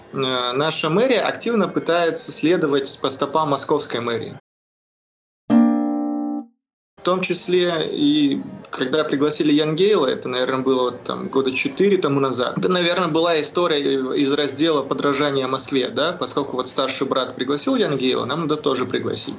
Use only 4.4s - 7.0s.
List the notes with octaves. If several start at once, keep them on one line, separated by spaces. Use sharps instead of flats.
A#3 C4 D4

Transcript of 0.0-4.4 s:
Э, наша мэрия активно пытается следовать по стопам московской мэрии.